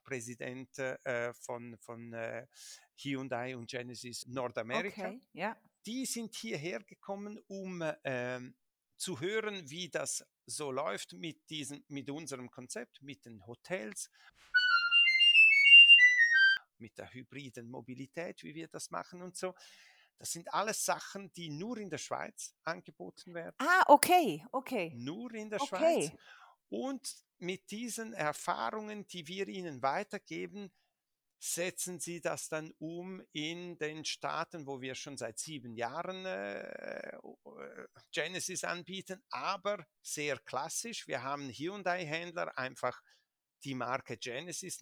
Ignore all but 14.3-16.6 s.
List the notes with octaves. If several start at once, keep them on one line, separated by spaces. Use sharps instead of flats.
F#6
F6
F7
C7
F7
E7
C#7
F7
F7
B6
A#6
G6